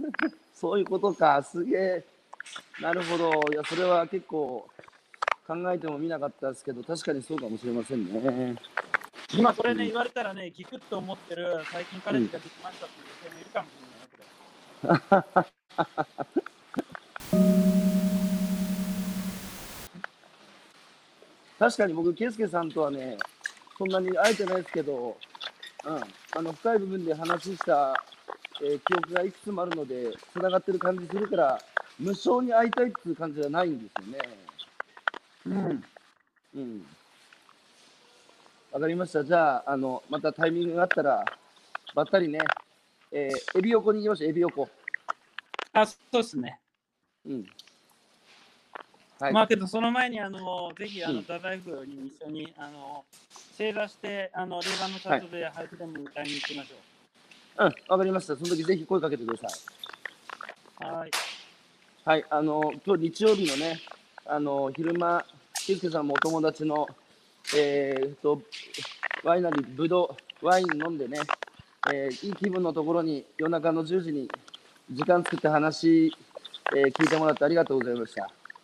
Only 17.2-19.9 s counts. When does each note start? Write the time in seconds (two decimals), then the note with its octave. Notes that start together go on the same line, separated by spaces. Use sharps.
17.33 F#3 G3 A3 D#5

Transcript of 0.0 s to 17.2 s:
そういうことか。すげえ。なるほど。いや、それは結構考えてもみなかったですけど、確かにそうかもしれませんね。今これね、言われたらね、聞くと思ってる最近彼氏ができましたっていう人もいるかもしれないわけ。